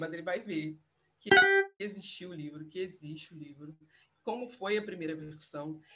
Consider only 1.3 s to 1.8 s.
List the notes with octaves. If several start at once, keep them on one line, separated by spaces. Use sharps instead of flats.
G4
F#5
G4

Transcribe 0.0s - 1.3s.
mas ele vai ver que